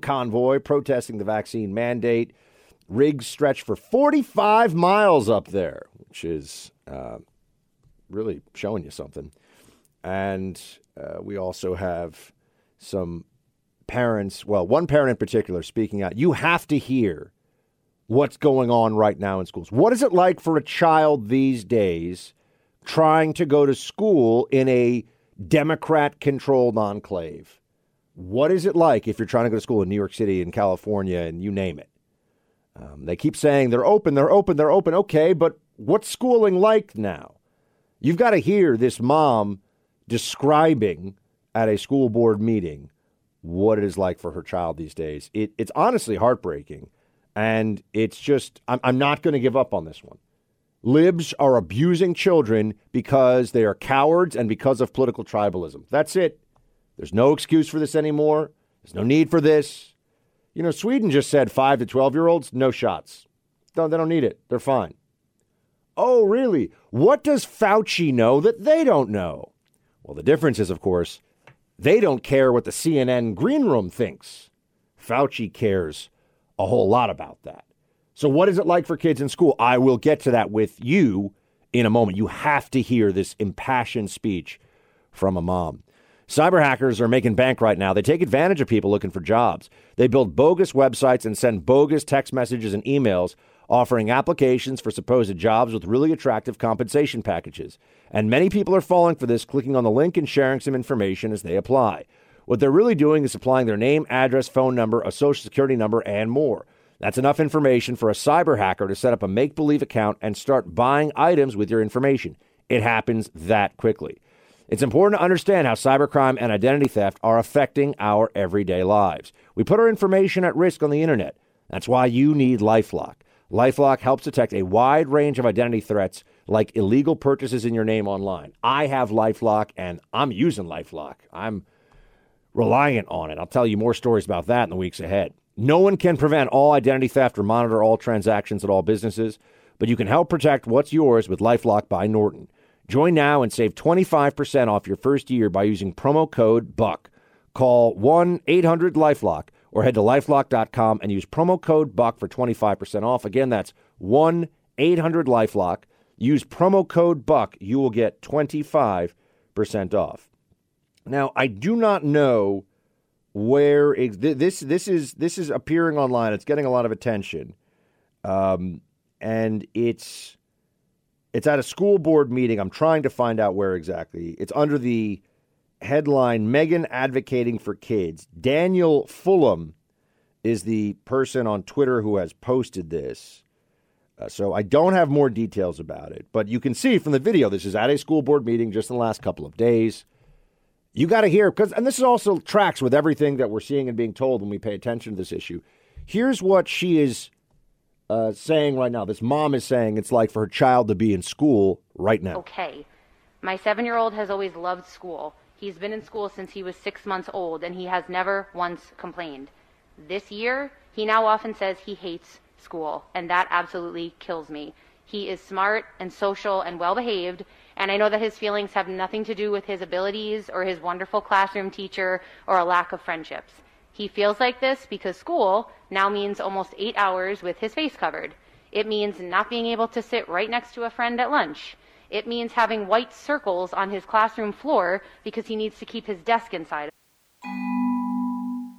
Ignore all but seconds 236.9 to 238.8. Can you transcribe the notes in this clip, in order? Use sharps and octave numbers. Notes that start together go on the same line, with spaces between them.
G3 B3 G#5 B5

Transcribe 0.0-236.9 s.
Convoy protesting the vaccine mandate. Rigs stretch for 45 miles up there, which is uh, really showing you something. And uh, we also have some parents, well, one parent in particular speaking out. You have to hear what's going on right now in schools. What is it like for a child these days trying to go to school in a Democrat controlled enclave? What is it like if you're trying to go to school in New York City, in California, and you name it? Um, they keep saying they're open, they're open, they're open. Okay, but what's schooling like now? You've got to hear this mom describing at a school board meeting what it is like for her child these days. It, it's honestly heartbreaking. And it's just, I'm, I'm not going to give up on this one. Libs are abusing children because they are cowards and because of political tribalism. That's it. There's no excuse for this anymore. There's no need for this. You know, Sweden just said five to 12 year olds, no shots. No, they don't need it. They're fine. Oh, really? What does Fauci know that they don't know? Well, the difference is, of course, they don't care what the CNN green room thinks. Fauci cares a whole lot about that. So, what is it like for kids in school? I will get to that with you in a moment. You have to hear this impassioned speech from a mom. Cyber hackers are making bank right now. They take advantage of people looking for jobs. They build bogus websites and send bogus text messages and emails offering applications for supposed jobs with really attractive compensation packages. And many people are falling for this, clicking on the link and sharing some information as they apply. What they're really doing is supplying their name, address, phone number, a social security number, and more. That's enough information for a cyber hacker to set up a make believe account and start buying items with your information. It happens that quickly. It's important to understand how cybercrime and identity theft are affecting our everyday lives. We put our information at risk on the internet. That's why you need Lifelock. Lifelock helps detect a wide range of identity threats like illegal purchases in your name online. I have Lifelock and I'm using Lifelock. I'm reliant on it. I'll tell you more stories about that in the weeks ahead. No one can prevent all identity theft or monitor all transactions at all businesses, but you can help protect what's yours with Lifelock by Norton. Join now and save 25% off your first year by using promo code BUCK. Call 1 800 Lifelock or head to lifelock.com and use promo code BUCK for 25% off. Again, that's 1 800 Lifelock. Use promo code BUCK. You will get 25% off. Now, I do not know where this this is this is appearing online. It's getting a lot of attention, um, and it's it's at a school board meeting. I'm trying to find out where exactly. It's under the headline Megan advocating for kids. Daniel Fulham is the person on Twitter who has posted this. Uh, so I don't have more details about it, but you can see from the video this is at a school board meeting just in the last couple of days. You got to hear because, and this also tracks with everything that we're seeing and being told when we pay attention to this issue. Here's what she is uh, saying right now. This mom is saying it's like for her child to be in school right now. Okay. My seven year old has always loved school. He's been in school since he was six months old, and he has never once complained. This year, he now often says he hates school, and that absolutely kills me. He is smart and social and well behaved, and I know that his feelings have nothing to do with his abilities or his wonderful classroom teacher or a lack of friendships. He feels like this because school now means almost eight hours with his face covered. It means not being able to sit right next to a friend at lunch. It means having white circles on his classroom floor because he needs to keep his desk inside